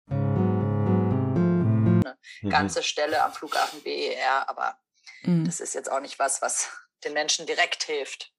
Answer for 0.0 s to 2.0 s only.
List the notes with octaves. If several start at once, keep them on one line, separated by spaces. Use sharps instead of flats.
G#2 C#3
F#3 B3
C#3
F#3 B3
C3
F3 A3
A2 C3
F3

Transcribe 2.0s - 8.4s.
eine mhm. ganze Stelle am Flughafen BER. Aber mhm. das ist jetzt auch nicht was, was den Menschen direkt hilft.